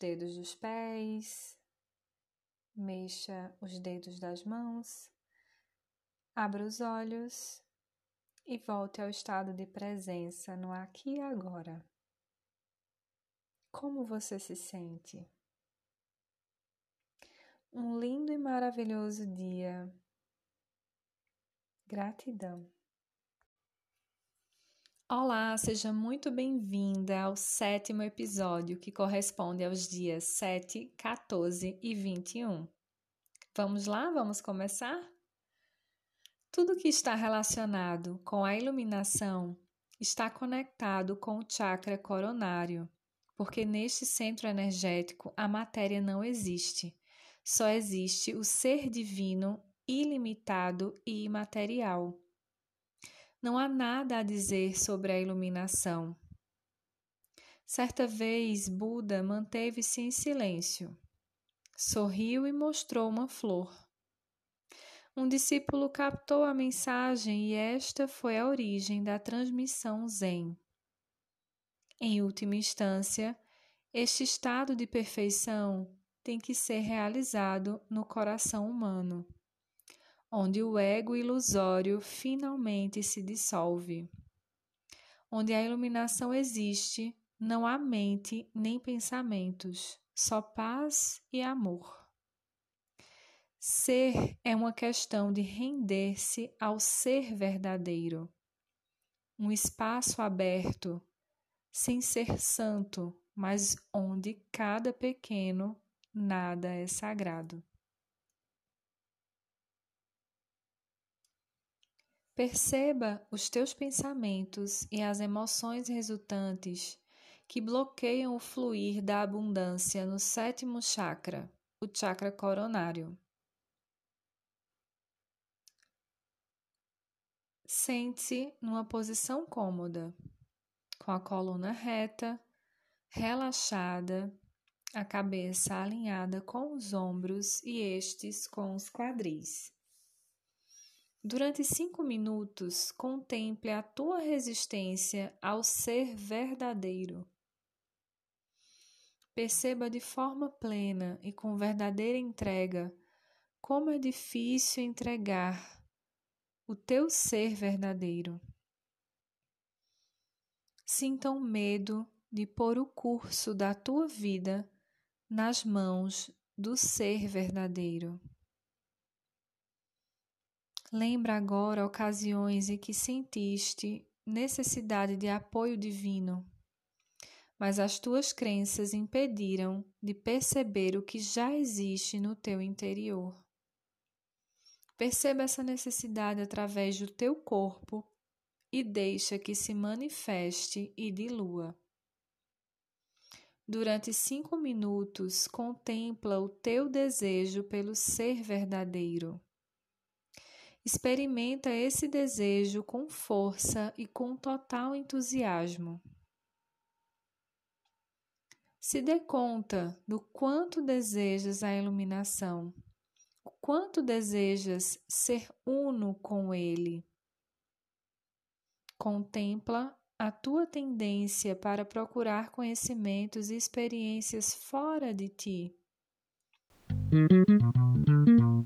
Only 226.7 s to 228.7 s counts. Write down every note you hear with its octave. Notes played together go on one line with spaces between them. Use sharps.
G1
D#3
F#3
G#3
A#2
B2
D2
D3
A#3
A#2